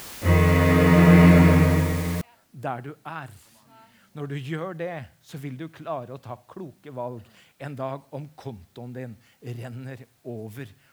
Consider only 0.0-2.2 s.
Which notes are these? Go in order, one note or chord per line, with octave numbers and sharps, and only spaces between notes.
F2 D#3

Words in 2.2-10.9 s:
der du er. Når du gjør det, så vil du klare å ta kloke valg en dag om kontoen din renner over